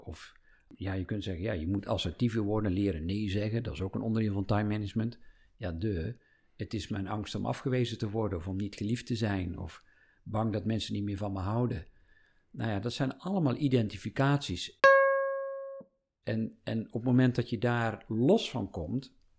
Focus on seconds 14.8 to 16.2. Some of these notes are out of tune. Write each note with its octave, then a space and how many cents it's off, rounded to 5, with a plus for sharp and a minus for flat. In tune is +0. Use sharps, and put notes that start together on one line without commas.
C#5 -30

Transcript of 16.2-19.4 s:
En, en op het moment dat je daar los van komt